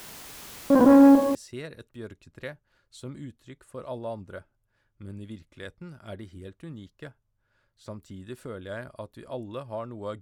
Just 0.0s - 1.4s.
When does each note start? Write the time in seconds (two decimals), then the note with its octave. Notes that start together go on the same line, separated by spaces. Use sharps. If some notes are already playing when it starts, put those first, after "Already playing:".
0.70 C#4
0.75 C4
0.81 B3
0.86 C#4